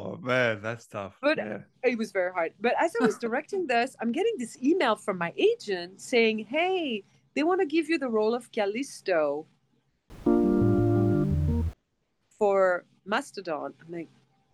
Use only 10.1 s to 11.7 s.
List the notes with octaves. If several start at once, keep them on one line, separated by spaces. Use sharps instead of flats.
A#3 D4 F4
G3
A2
A2
G3
D3
E2
A#3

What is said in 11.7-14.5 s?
for Mastodon." I'm like,